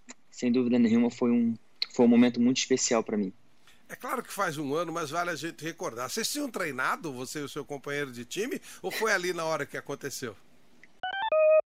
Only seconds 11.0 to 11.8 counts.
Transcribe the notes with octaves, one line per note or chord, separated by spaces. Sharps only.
F#5
G5
A5
D#5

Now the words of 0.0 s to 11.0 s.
sem dúvida nenhuma, foi um foi um momento muito especial para mim. É claro que faz um ano, mas vale a gente recordar. Vocês tinham treinado, você e o seu companheiro de time, ou foi ali na hora que aconteceu?